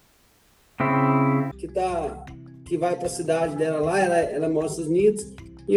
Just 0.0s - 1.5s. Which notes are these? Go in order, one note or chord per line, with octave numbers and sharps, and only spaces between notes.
C#3 C4 E4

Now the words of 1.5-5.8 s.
que tá, que vai para a cidade dela lá, ela, ela mora nos Estados Unidos e